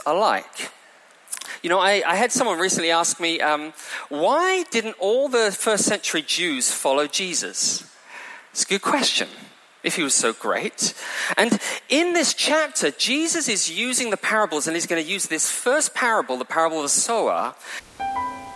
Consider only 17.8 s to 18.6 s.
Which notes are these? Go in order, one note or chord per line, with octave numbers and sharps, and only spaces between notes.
G5
B5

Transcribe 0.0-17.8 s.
are like. You know, I, I had someone recently ask me, um, why didn't all the first century Jews follow Jesus? It's a good question if he was so great. And in this chapter, Jesus is using the parables, and he's going to use this first parable, the parable of the sower,